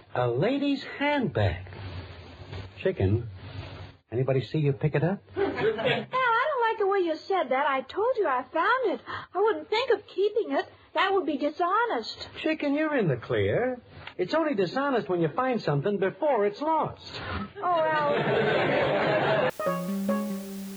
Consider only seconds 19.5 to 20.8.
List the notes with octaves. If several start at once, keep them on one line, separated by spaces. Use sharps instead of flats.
D#5
F3 C#5
G3
G#3 C#5
G3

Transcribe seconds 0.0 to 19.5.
A lady's handbag. Chicken, anybody see you pick it up? Al, I don't like the way you said that. I told you I found it. I wouldn't think of keeping it. That would be dishonest. Chicken, you're in the clear. It's only dishonest when you find something before it's lost. Oh, Al.